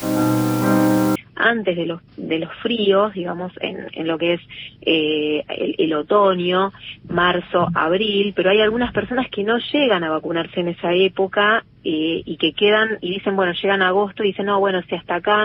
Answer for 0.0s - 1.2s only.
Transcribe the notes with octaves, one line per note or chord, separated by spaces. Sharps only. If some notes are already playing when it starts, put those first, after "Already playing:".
Already playing: B2 G3 C4 D#4
B2
G3 C4 D#4